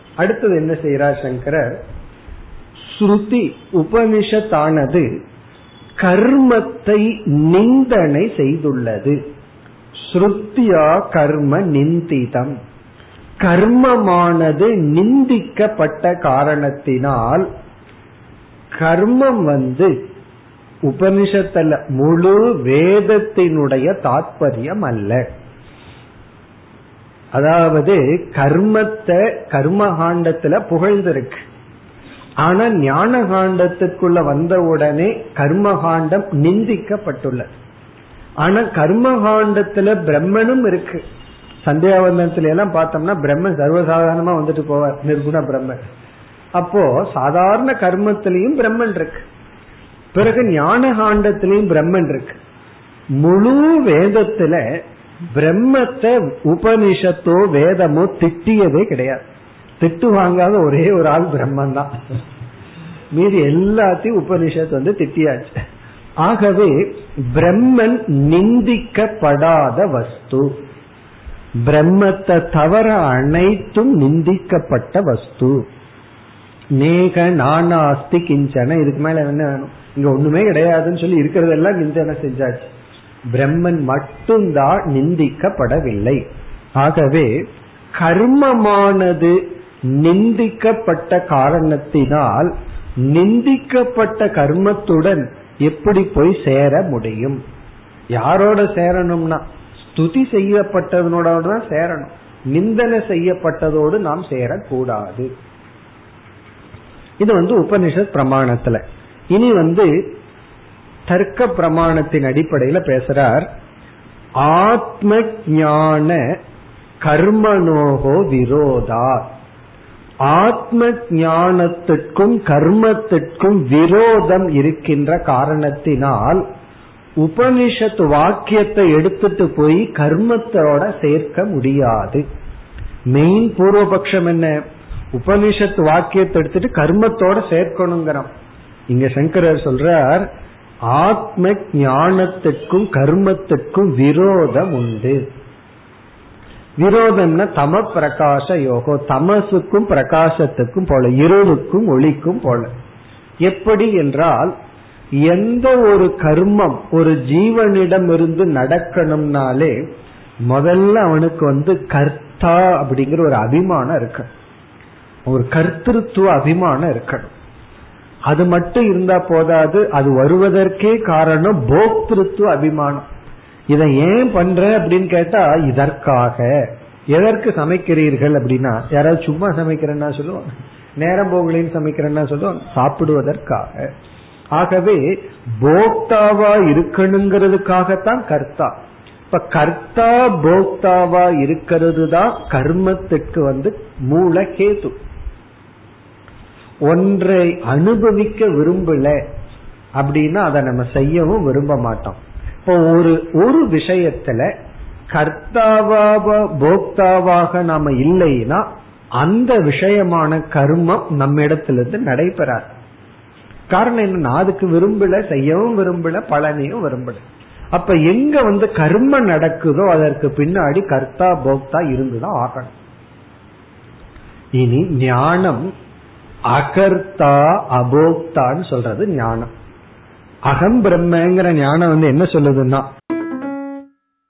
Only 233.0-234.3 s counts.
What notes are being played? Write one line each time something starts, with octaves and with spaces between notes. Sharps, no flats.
E4
E4
C4
C#4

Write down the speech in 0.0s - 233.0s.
அடுத்தது என்ன செய்யறார் சங்கரர்? ஸ்ருதி உபனிஷத்தானது கர்மத்தை நிந்தனை செய்துள்ளது. ஸ்ருத்தியா கர்ம நிந்திதம். கர்மமானது நிந்திக்கப்பட்ட காரணத்தினால் கர்மம் வந்து உபனிஷத்துல முழு வேதத்தினுடைய தாற்பயம் அல்ல அதாவது கர்மத்தை கர்மகாண்டத்துல புகழ்ந்திருக்கு. ஆனா ஞான காண்டத்துக்குள்ள வந்த உடனே கர்மகாண்டம் நிந்திக்கப்பட்டுள்ளது. ஆனா கர்மகாண்டத்துல பிரம்மனும் இருக்கு. சந்தியாவந்தனத்துல எல்லாம் பார்த்தோம்னா பிரம்மன் சர்வசாதாரணமா வந்துட்டு போவார் நிர்குண பிரம்மன். அப்போ சாதாரண கர்மத்திலையும் பிரம்மன் இருக்கு. பிறகு ஞான காண்டத்திலையும் பிரம்மன் இருக்கு. முழு வேதத்துல பிரம்மத்தை உபனிஷத்தோ வேதமோ திட்டியதே கிடையாது. திட்டு வாங்காத ஒரே ஒரு ஆள் பிரம்மன் தான் மீதி எல்லாத்தையும் உபனிஷத்து வந்து திட்டியாச்சு. ஆகவே பிரம்மன் நிந்திக்கப்படாத வஸ்து. பிரம்மத்தை தவிர அனைத்தும் நிந்திக்கப்பட்ட வஸ்து. நேக நானாஸ்தி கிஞ்சன இதுக்கு மேல என்ன வேணும்? இங்க ஒண்ணுமே கிடையாதுன்னு சொல்லி இருக்கிறதெல்லாம் நிந்தனை செஞ்சாச்சு? பிரம்மன் மட்டும்தான் நிந்திக்கப்படவில்லை. ஆகவே கர்மமானது நிந்திக்கப்பட்ட காரணத்தினால் நிந்திக்கப்பட்ட கர்மத்துடன் எப்படி போய் சேர முடியும்? யாரோட சேரணும்னா ஸ்துதி செய்யப்பட்டதனோட தான் சேரணும். நிந்தனை செய்யப்பட்டதோடு நாம் சேரக்கூடாது. இது வந்து உபனிஷத் பிரமாணத்துல. இனி வந்து தர்க்க பிரமாணத்தின் அடிப்படையில பேசுறார். ஆத்ம ஞான கர்மனோகோ விரோதா. ஆத்ம ஞானத்திற்கும் கர்மத்திற்கும் விரோதம் இருக்கின்ற காரணத்தினால் உபனிஷத் வாக்கியத்தை எடுத்துட்டு போய் கர்மத்தோட சேர்க்க முடியாது. மெயின் பூர்வபக்ஷம் என்ன? உபனிஷத் வாக்கியத்தை எடுத்துட்டு கர்மத்தோட சேர்க்கணுங்கிறோம். இங்க சங்கரர் சொல்றார் ஆத்ம ஞானத்துக்கும் கர்மத்துக்கும் விரோதம் உண்டு. விரோதம்னா தம பிரகாச யோகோ தமசுக்கும் பிரகாசத்துக்கும் போல இருளுக்கும் ஒளிக்கும் போல. எப்படி என்றால் எந்த ஒரு கர்மம் ஒரு ஜீவனிடம் இருந்து நடக்கணும்னாலே முதல்ல அவனுக்கு வந்து கர்த்தா அப்படிங்கிற ஒரு அபிமானம் இருக்கு ஒரு கர்த்திருத்துவ அபிமானம் இருக்கணும். அது மட்டும் இருந்தா போதாது அது வருவதற்கே காரணம் போக்திருத்துவ அபிமானம். இதை ஏன் பண்ற அப்படின்னு கேட்டா இதற்காக. எதற்கு சமைக்கிறீர்கள் அப்படின்னா யாராவது சும்மா சமைக்கிறேன்னா சொல்லுவோம் நேரம் போகலின்னு சமைக்கிறேன்னா சொல்லுவோம் சாப்பிடுவதற்காக. ஆகவே போக்தாவா இருக்கணுங்கிறதுக்காகத்தான் கர்த்தா. இப்ப கர்த்தா போக்தாவா இருக்கிறது தான் கர்மத்துக்கு வந்து மூல கேது. ஒன்றை அனுபவிக்க விரும்பல அப்படின்னா அதை நம்ம செய்யவும் விரும்ப மாட்டோம். இப்போ ஒரு ஒரு விஷயத்துல கர்த்தாவாக போக்தாவாக நாம இல்லைன்னா அந்த விஷயமான கர்மம் நம்ம இடத்திலிருந்து நடைபெறாது. காரணம் என்ன அதுக்கு விரும்பல செய்யவும் விரும்பல பலனையும் விரும்பல. அப்ப எங்க வந்து கர்ம நடக்குதோ அதற்கு பின்னாடி கர்த்தா போக்தா இருந்துதான் ஆகணும். இனி ஞானம் அகர்த்தா அபோக்தான்னு சொல்றது ஞானம். அகம் பிரம்மங்கிற ஞானம் வந்து என்ன சொல்லுதுன்னா